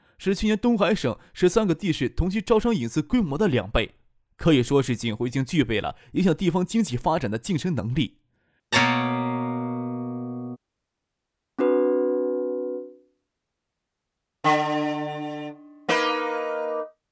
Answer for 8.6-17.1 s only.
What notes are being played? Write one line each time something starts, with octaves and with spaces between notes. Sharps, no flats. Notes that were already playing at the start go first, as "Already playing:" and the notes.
B2 A#3 C#5 A5 A#5
C4 D4 F#4 B4
D3
A#3 D#4 B4